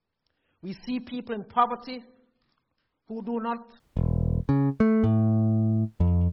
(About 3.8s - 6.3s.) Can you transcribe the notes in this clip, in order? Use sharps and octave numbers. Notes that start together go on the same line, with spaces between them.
E1
C#3
A3
A2
F2